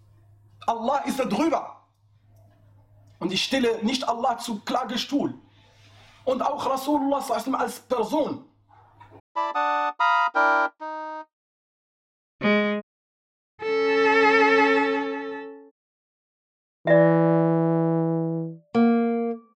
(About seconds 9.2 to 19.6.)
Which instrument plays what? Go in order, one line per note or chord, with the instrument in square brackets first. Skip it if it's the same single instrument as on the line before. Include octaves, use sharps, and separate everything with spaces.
[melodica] E4 D5 A5 B5
D4 F#5 A5 D#6
F5 A#5 B5 D#6
D4 E4 A#4 G5
D#4
[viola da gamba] G#3
[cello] C#4 A4
[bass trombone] E3 [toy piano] D5 E5
[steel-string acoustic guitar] A#3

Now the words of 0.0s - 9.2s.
Allah ist da drüber. Und ich stelle nicht Allah zu Klagestuhl. Und auch Rasulullah als Person.